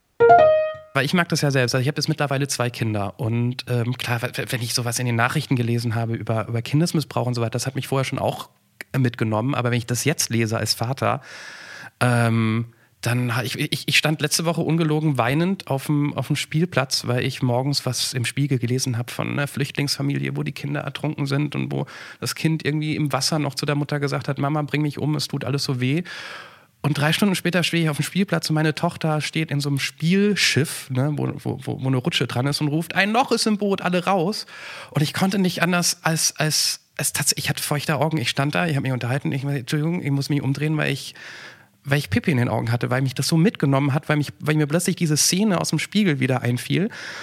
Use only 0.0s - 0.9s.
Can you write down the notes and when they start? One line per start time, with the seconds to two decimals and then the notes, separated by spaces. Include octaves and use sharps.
0.20 A#4
0.29 F5
0.39 D#5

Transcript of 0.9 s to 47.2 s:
Weil ich mag das ja selbst. Also ich habe jetzt mittlerweile zwei Kinder. Und ähm, klar, wenn ich sowas in den Nachrichten gelesen habe über, über Kindesmissbrauch und so weiter, das hat mich vorher schon auch mitgenommen. Aber wenn ich das jetzt lese als Vater, ähm, dann ich, ich, ich stand letzte Woche ungelogen weinend auf dem, auf dem Spielplatz, weil ich morgens was im Spiegel gelesen habe von einer Flüchtlingsfamilie, wo die Kinder ertrunken sind und wo das Kind irgendwie im Wasser noch zu der Mutter gesagt hat, Mama, bring mich um, es tut alles so weh. Und drei Stunden später stehe ich auf dem Spielplatz und meine Tochter steht in so einem Spielschiff, ne, wo, wo, wo eine Rutsche dran ist und ruft, ein Loch ist im Boot, alle raus. Und ich konnte nicht anders als, als, als tatsächlich, ich hatte feuchte Augen, ich stand da, ich habe mich unterhalten, ich Entschuldigung, ich muss mich umdrehen, weil ich, weil ich Pippi in den Augen hatte, weil mich das so mitgenommen hat, weil, mich, weil mir plötzlich diese Szene aus dem Spiegel wieder einfiel.